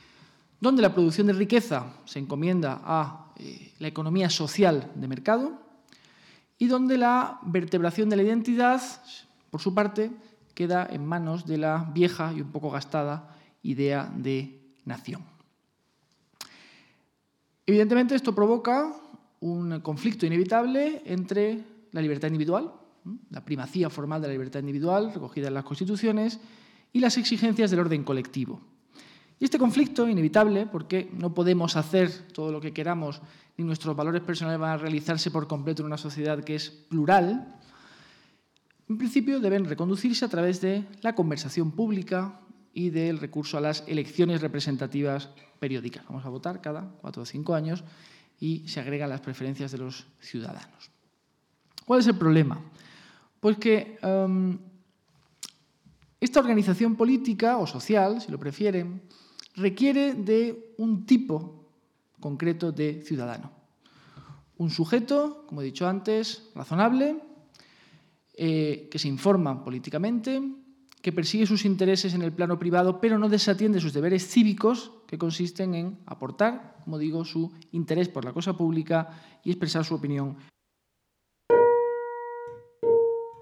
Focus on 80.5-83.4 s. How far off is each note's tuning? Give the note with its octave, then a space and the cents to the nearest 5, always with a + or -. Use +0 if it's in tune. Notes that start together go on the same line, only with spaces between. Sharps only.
A#4 +40
A#4 -20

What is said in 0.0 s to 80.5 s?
donde la producción de riqueza se encomienda a eh, la economía social de mercado y donde la vertebración de la identidad, por su parte, queda en manos de la vieja y un poco gastada idea de nación. Evidentemente esto provoca un conflicto inevitable entre la libertad individual, la primacía formal de la libertad individual recogida en las constituciones, y las exigencias del orden colectivo. Y este conflicto, inevitable, porque no podemos hacer todo lo que queramos, ni nuestros valores personales van a realizarse por completo en una sociedad que es plural, en principio deben reconducirse a través de la conversación pública y del recurso a las elecciones representativas periódicas. Vamos a votar cada cuatro o cinco años y se agregan las preferencias de los ciudadanos. ¿Cuál es el problema? Pues que um, esta organización política o social, si lo prefieren, requiere de un tipo concreto de ciudadano. Un sujeto, como he dicho antes, razonable, eh, que se informa políticamente, que persigue sus intereses en el plano privado, pero no desatiende sus deberes cívicos, que consisten en aportar, como digo, su interés por la cosa pública y expresar su opinión